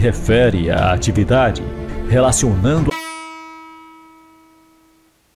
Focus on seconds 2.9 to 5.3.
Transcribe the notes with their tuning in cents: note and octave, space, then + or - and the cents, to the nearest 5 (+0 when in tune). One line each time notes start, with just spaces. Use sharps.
E4 -40